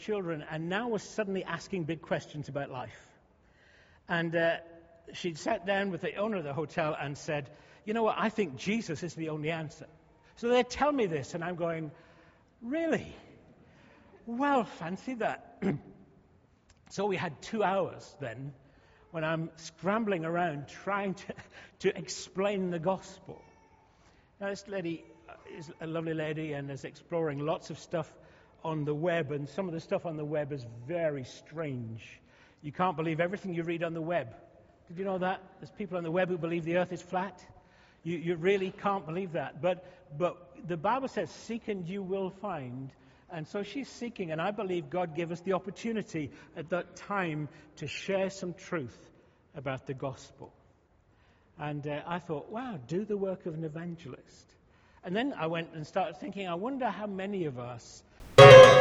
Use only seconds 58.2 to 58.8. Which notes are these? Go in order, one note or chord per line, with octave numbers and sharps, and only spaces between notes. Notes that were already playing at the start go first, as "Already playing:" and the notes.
C#3 F#3 C#5
C5
C#5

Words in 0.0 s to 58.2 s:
children, and now was suddenly asking big questions about life. And uh, she'd sat down with the owner of the hotel and said, You know what? I think Jesus is the only answer. So they tell me this, and I'm going, Really? Well, fancy that. so we had two hours then when I'm scrambling around trying to, to explain the gospel. Now, this lady uh, is a lovely lady and is exploring lots of stuff on the web, and some of the stuff on the web is very strange. You can't believe everything you read on the web. Did you know that? There's people on the web who believe the earth is flat. You, you really can't believe that. But, but the Bible says, Seek and you will find. And so she's seeking, and I believe God gave us the opportunity at that time to share some truth about the gospel. And uh, I thought, wow, do the work of an evangelist. And then I went and started thinking, I wonder how many of us,